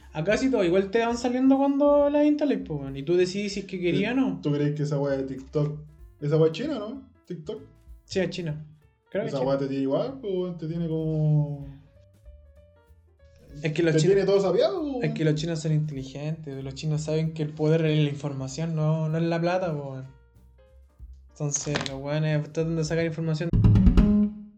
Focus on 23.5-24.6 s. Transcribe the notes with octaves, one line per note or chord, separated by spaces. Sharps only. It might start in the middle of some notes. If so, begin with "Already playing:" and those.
G#2
G#2
F#3
B3
G#3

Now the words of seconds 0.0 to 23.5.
A casi todo, igual te van saliendo cuando las instales, pues. Y tú decides si es que quería o no. ¿Tú crees que esa weá de TikTok? Esa weá es china, ¿no? TikTok. Sí, es China. Creo es esa weá te tiene igual, pues, te tiene como. Es que los chinos. tiene todo sabiado. Es que los chinos son inteligentes, los chinos saben que el poder en la información no, no es la plata, weón. Entonces los weones tratan de sacar información